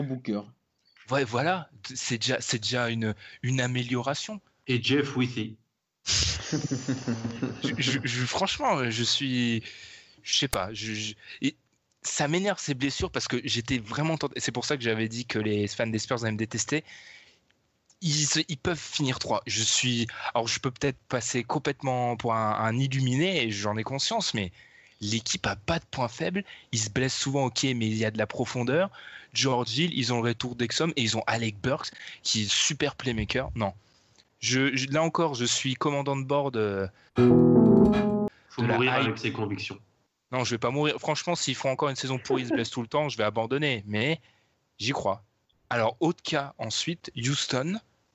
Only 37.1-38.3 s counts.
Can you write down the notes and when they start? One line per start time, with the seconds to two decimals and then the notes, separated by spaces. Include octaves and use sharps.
37.18 B2
37.30 E3
37.55 A3
37.68 G3
37.81 G#3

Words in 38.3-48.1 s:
Faut mourir avec ses convictions. Non, je vais pas mourir. Franchement, s'ils font encore une saison pourrie, ils se blessent tout le temps, je vais abandonner. Mais j'y crois. Alors, autre cas ensuite, Houston.